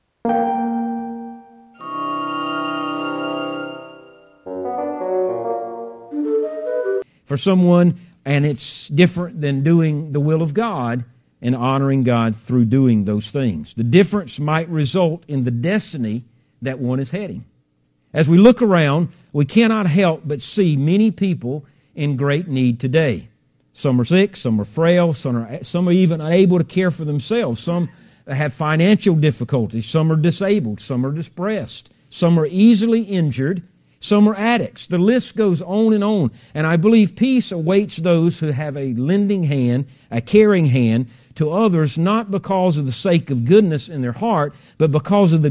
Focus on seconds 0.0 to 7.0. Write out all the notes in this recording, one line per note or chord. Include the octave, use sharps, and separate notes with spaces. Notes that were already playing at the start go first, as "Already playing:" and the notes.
A#3 G5
C3 E3 D4 D#5 C#6 F6
F#2
B3
D4
F#3
A#2
A#3
D4
A4
D#5
B4
G4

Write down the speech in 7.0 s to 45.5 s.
for someone and it's different than doing the will of God and honoring God through doing those things. The difference might result in the destiny that one is heading. As we look around, we cannot help but see many people in great need today. Some are sick, some are frail, some are, some are even unable to care for themselves. Some have financial difficulties, some are disabled, some are depressed, some are easily injured, some are addicts. The list goes on and on. And I believe peace awaits those who have a lending hand, a caring hand to others, not because of the sake of goodness in their heart, but because of the